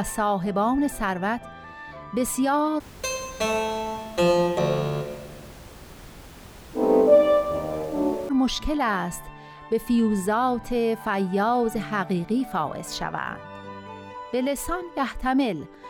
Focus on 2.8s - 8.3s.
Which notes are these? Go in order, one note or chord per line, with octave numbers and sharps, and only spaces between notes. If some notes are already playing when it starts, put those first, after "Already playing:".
C5
A3
F3
D2
G3 A3 B3 C4 D#4 A4
D5
D#2
F#3 A3 D4